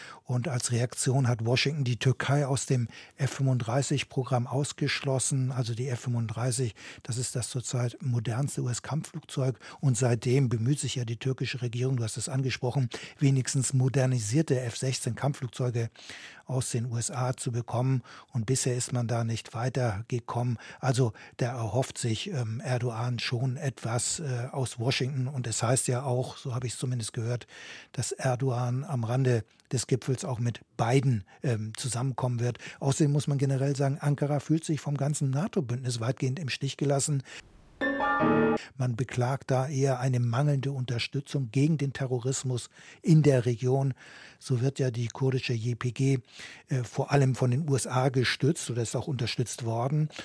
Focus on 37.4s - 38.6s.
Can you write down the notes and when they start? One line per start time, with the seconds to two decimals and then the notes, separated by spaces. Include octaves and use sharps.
37.81 C#4 C5 A6
38.00 G#5 D6 F6
38.20 F2 A#2 D#3 D#4 G#4 A4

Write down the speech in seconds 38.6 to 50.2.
Man beklagt da eher eine mangelnde Unterstützung gegen den Terrorismus in der Region. So wird ja die kurdische JPG äh, vor allem von den USA gestützt oder ist auch unterstützt worden.